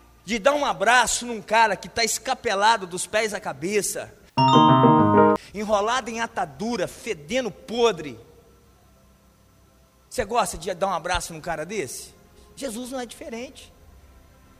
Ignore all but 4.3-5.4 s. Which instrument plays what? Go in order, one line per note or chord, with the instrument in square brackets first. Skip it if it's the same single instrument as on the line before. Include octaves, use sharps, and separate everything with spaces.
[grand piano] C3 [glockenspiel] A#5
[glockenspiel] D#6
[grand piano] D#3 A#3 [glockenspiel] C6
[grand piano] C3
D#3 A#3
G#2
G#3 D#4 A#4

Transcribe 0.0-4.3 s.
de dar um abraço num cara que está escapelado dos pés à cabeça,